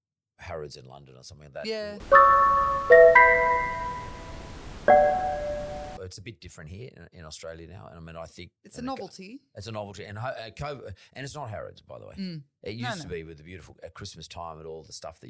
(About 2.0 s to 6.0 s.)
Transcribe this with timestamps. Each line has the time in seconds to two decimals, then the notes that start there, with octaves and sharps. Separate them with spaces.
2.12 C#5 C#6 D#6 E6 A6
2.90 B4 E5 A#6
3.15 B5 G6 B6 C7
4.88 D5 F#5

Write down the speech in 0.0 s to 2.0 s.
Harrods in London or something like that. Yeah.